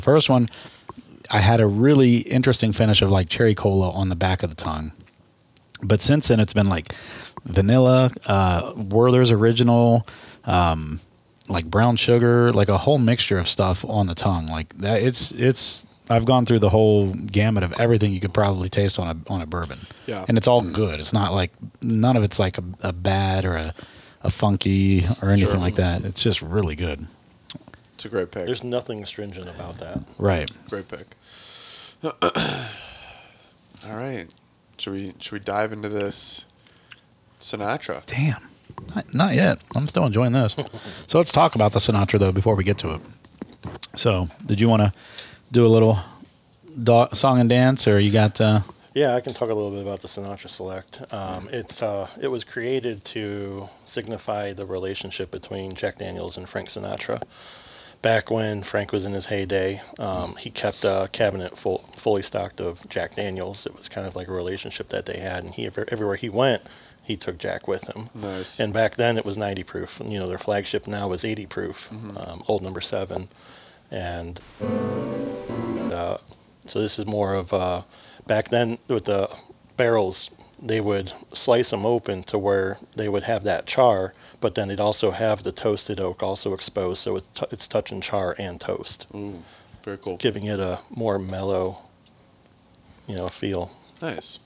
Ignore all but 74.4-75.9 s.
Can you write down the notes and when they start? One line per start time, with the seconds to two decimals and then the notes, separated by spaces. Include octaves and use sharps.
74.59 E2 G#2 C3 A3 B3
74.96 C#4 A#4 D5
75.12 G4 B4 G5
75.49 F#2 A#2 C#4 E4 F4 G4
75.75 E3 G3 A#3 C#4 E4